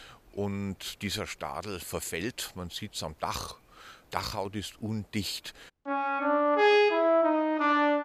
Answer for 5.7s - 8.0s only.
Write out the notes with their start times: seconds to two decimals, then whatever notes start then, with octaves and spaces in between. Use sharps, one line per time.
5.86 C#4
6.21 D4
6.55 G#4
6.89 E4
7.23 D#4
7.58 D4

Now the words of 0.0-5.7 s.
Und dieser Stadel verfällt, man sieht es am Dach Dachhaut ist undicht,